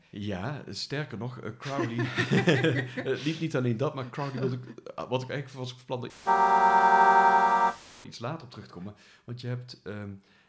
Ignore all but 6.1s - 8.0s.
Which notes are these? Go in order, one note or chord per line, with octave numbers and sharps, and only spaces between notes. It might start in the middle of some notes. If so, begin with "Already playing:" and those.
F#3 G3 A#3 G4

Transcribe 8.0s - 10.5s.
iets later op terug te komen. Want je hebt, um,